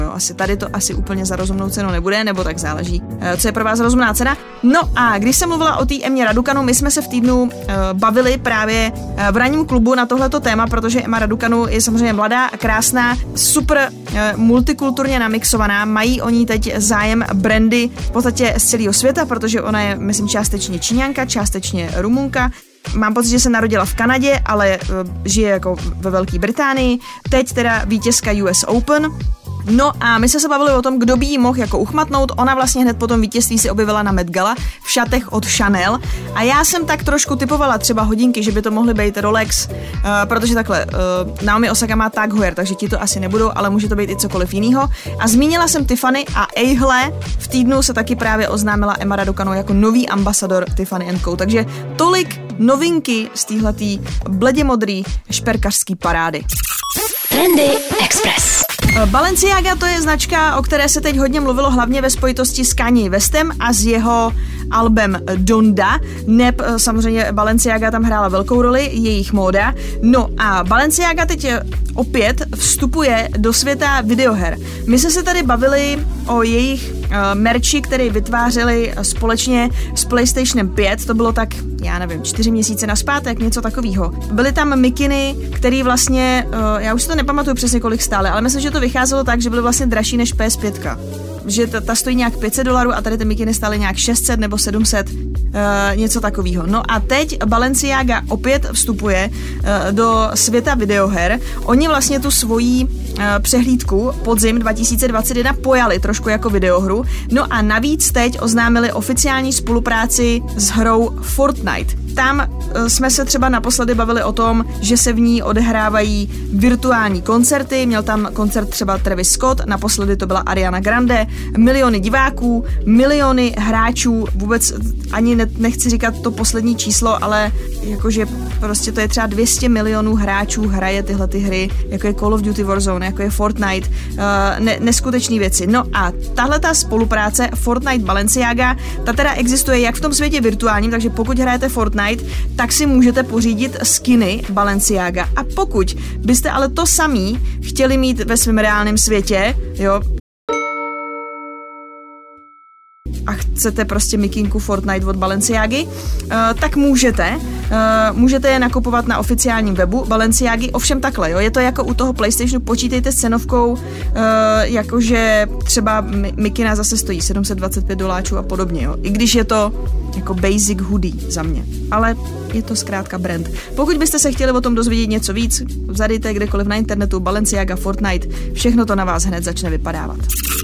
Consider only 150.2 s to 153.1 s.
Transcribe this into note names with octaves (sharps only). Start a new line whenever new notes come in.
D4 A#4 E6 C#7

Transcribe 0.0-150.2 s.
Jo. Asi tady to asi úplně za rozumnou cenu nebude, nebo tak záleží, co je pro vás rozumná cena. No a když jsem mluvila o té Emě Radukanu, my jsme se v týdnu bavili právě v ranním klubu na tohleto téma, protože Emma Radukanu je samozřejmě mladá, krásná, super multikulturně namixovaná, mají oni teď zájem brandy v podstatě z celého světa, protože ona je, myslím, částečně Číňanka, částečně Rumunka, Mám pocit, že se narodila v Kanadě, ale uh, žije jako ve Velké Británii. Teď teda vítězka US Open, No a my jsme se bavili o tom, kdo by jí mohl jako uchmatnout. Ona vlastně hned po tom vítězství si objevila na Met Gala v šatech od Chanel. A já jsem tak trošku typovala třeba hodinky, že by to mohly být Rolex, uh, protože takhle, uh, Naomi Osaka má Tag Heuer, takže ti to asi nebudou, ale může to být i cokoliv jiného. A zmínila jsem Tiffany a ejhle, v týdnu se taky právě oznámila Emma Raducanu jako nový ambasador Tiffany Co. Takže tolik novinky z téhletý bledě modrý šperkařský parády. Trendy Express. Balenciaga to je značka, o které se teď hodně mluvilo hlavně ve spojitosti s Kanye Westem a s jeho albem Donda. Neb eh, samozřejmě Balenciaga tam hrála velkou roli, jejich móda. No a Balenciaga teď eh, opět vstupuje do světa videoher. My jsme se tady bavili o jejich merči, který vytvářeli společně s PlayStationem 5, to bylo tak, já nevím, čtyři měsíce naspátek, něco takového. Byly tam mikiny, který vlastně, já už si to nepamatuju přesně kolik stále, ale myslím, že to vycházelo tak, že byly vlastně dražší než PS5 že ta, ta stojí nějak 500 dolarů a tady ty mikiny stály nějak 600 nebo 700, uh, eh, něco takového. No a teď Balenciaga opět vstupuje uh, do světa videoher. Oni vlastně tu svoji uh, přehlídku podzim 2021 pojali trošku jako videohru. No a navíc teď oznámili oficiální spolupráci s hrou Fortnite. Tam eh, jsme se třeba naposledy bavili o tom, že se v ní odehrávají virtuální koncerty. Měl tam koncert třeba Travis Scott, naposledy to byla Ariana Grande, miliony diváků, miliony hráčů, vůbec ani ne, nechci říkat to poslední číslo, ale jakože prostě to je třeba 200 milionů hráčů hraje tyhle ty hry, jako je Call of Duty Warzone, jako je Fortnite, uh, ne, neskutečné věci. No a tahle ta spolupráce Fortnite Balenciaga, ta teda existuje jak v tom světě virtuálním, takže pokud hrajete Fortnite, tak si můžete pořídit skiny Balenciaga. A pokud byste ale to samý chtěli mít ve svém reálném světě, jo,